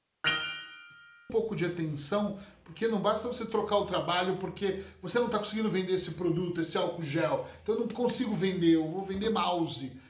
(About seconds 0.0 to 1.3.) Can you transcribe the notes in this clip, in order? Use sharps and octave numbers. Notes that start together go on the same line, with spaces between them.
F6 F#6 A#6 D7 F7 G7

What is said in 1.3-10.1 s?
pouco de atenção, porque não basta você trocar o trabalho porque você não está conseguindo vender esse produto, esse álcool gel. Então eu não consigo vender, eu vou vender mouse.